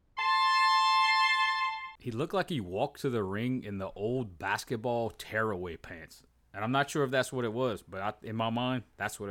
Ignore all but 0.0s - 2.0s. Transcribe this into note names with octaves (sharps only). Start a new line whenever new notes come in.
A5 C6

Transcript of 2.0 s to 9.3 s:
He looked like he walked to the ring in the old basketball tearaway pants, and I'm not sure if that's what it was, but I, in my mind, that's what